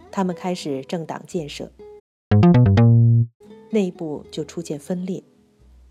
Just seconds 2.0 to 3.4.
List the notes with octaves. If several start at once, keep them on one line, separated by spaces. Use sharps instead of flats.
G#2
F3
B2
G2
A#2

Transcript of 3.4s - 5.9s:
内部就出现分裂。